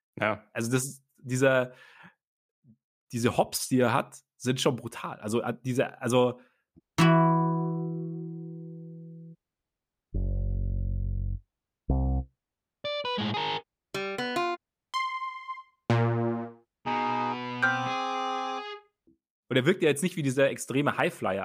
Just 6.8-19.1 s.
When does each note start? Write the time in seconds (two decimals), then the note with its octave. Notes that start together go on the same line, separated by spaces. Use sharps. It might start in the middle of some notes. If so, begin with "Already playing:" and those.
6.98 E3 E4 F#4
10.14 F#1
11.89 C2
12.85 D5
13.05 B4
13.18 A2 G#3
13.34 G#4 A#4
13.94 G3
14.18 B3
14.36 F4
14.94 C6
15.90 A#2
16.86 B2 D#4 G#4
17.63 C4 D6 F6 G6
17.86 G#4